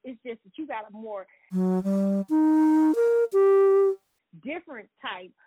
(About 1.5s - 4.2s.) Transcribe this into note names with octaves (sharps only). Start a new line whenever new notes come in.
F#3
G3
D#4
A#4
G4